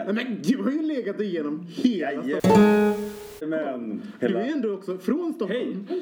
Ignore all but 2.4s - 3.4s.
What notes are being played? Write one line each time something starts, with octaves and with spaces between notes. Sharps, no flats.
F#3
A4
G#3